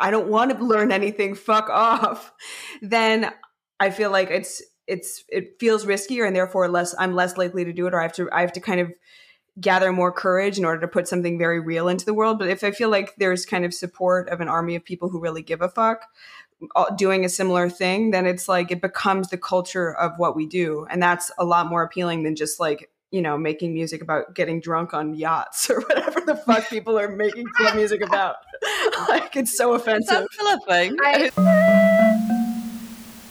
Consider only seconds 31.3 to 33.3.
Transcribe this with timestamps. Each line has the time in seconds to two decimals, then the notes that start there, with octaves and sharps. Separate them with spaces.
31.37 F#3
31.45 E5
31.53 D#5
31.61 E5
31.68 G3
31.99 A3
32.30 A#3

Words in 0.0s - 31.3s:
I don't want to learn anything. Fuck off. Then I feel like it's it's it feels riskier and therefore less I'm less likely to do it or I have to I have to kind of gather more courage in order to put something very real into the world. But if I feel like there's kind of support of an army of people who really give a fuck Uh, doing a similar thing, then it's like it becomes the culture of what we do. And that's a lot more appealing than just like you know, making music about getting drunk on yachts or whatever the fuck people are making club music about. like it's so offensive. still a thing? I,